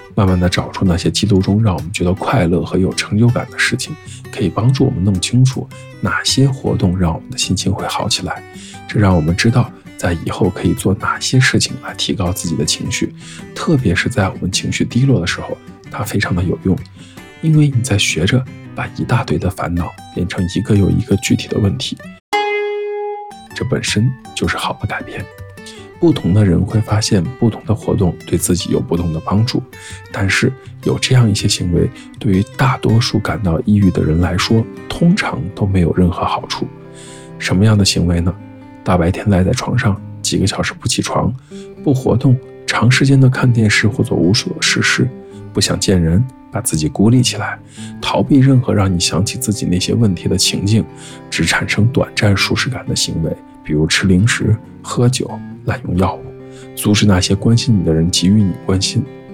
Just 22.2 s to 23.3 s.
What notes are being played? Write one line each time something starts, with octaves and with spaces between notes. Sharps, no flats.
G#4